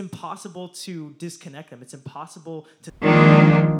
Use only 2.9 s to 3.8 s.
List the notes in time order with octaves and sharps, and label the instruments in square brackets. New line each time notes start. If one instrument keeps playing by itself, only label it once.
[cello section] D#3 F3 G#3 A#3 D4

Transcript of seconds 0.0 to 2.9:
impossible to disconnect them. It's impossible to